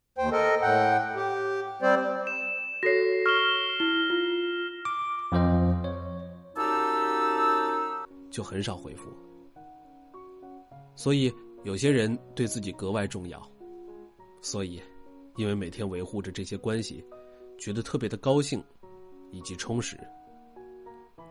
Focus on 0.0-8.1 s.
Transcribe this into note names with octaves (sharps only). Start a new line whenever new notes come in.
D#2 C5 G5
A4 A#4 D#5
A2 F#5 G5
G4
G3 C4 C5 D5
E7
F#4 A4 C#5 A#6 C7
C#6 F6 E7 G7
E4 G7
F4
D6
F2 F3 C5 D#5
C#5
F#2 D#4 G4 D5 A5 E6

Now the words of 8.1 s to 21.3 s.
就很少回复。所以有些人对自己格外重要，所以，因为每天维护着这些关系，觉得特别的高兴，以及充实。